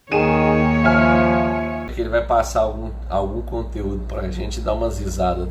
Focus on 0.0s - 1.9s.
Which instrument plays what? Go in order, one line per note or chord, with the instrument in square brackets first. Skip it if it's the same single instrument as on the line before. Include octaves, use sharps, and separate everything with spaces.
[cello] D#2 C#5 [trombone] D#3 [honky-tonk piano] G#4 D#7 E7
[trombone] F3 [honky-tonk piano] E5 G#5 F6